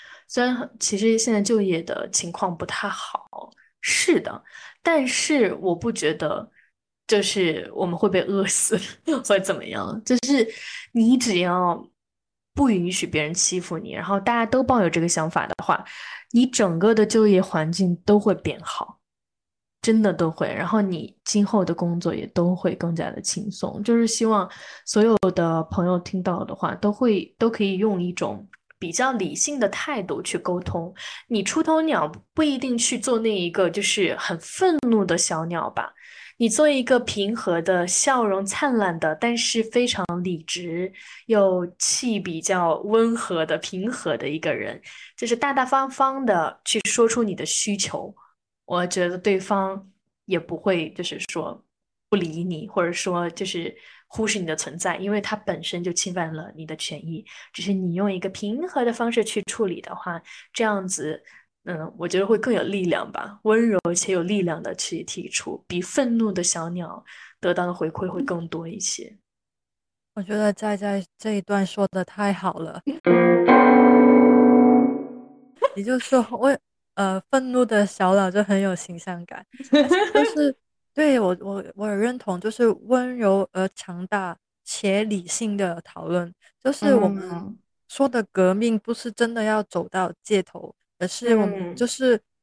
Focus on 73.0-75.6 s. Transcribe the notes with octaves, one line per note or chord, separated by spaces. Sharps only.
F3 A#3
B2 D3 B3 C#4 G5 C6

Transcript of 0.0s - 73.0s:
虽然其实现在就业的情况不太好，是的，但是我不觉得就是我们会被饿死或者怎么样，就是你只要。不允许别人欺负你，然后大家都抱有这个想法的话，你整个的就业环境都会变好，真的都会。然后你今后的工作也都会更加的轻松。就是希望所有的朋友听到的话，都会都可以用一种比较理性的态度去沟通。你出头鸟不一定去做那一个就是很愤怒的小鸟吧。你做一个平和的、笑容灿烂的，但是非常理直又气比较温和的、平和的一个人，就是大大方方的去说出你的需求。我觉得对方也不会就是说不理你，或者说就是忽视你的存在，因为他本身就侵犯了你的权益。只是你用一个平和的方式去处理的话，这样子。嗯，我觉得会更有力量吧，温柔且有力量的去提出，比愤怒的小鸟得到的回馈会更多一些。我觉得在在这一段说的太好了，